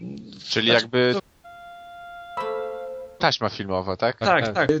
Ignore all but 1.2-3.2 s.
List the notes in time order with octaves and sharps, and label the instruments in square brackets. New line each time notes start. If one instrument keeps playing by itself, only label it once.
[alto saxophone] F5
[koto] A3 A#3 [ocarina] C5 [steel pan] B5 E6